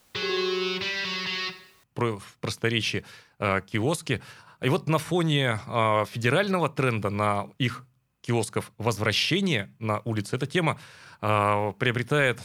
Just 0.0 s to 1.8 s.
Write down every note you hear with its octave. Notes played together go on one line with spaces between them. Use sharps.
F#3 G#4
G4
F#4
G4
G3
F#3
F#3